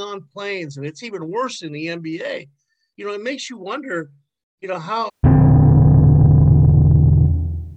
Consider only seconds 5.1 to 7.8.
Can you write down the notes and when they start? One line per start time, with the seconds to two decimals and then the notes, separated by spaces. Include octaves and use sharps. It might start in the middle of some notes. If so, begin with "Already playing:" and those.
5.24 E1 A#2 D3 C4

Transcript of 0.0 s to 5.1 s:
on planes, and it's even worse in the NBA. You know, it makes you wonder, you know, how